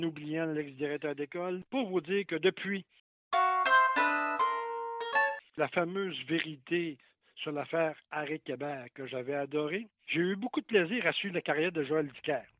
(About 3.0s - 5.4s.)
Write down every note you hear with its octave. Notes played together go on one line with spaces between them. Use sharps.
F#4 F5 C#6
C5 E5 C6 G6
D4 B4 D#5 E5
A#4 C6
A#4
C#5 A5